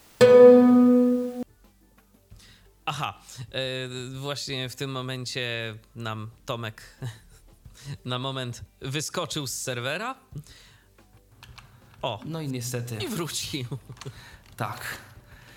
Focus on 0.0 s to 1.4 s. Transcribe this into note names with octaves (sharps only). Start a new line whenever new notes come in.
B3